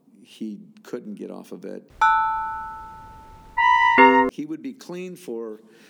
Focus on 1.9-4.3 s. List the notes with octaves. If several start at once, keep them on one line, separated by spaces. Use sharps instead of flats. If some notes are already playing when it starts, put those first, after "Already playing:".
A5 E6 F#6
A#5 B5
C4 G4 B4 A#5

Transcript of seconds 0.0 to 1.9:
he couldn't get off of it.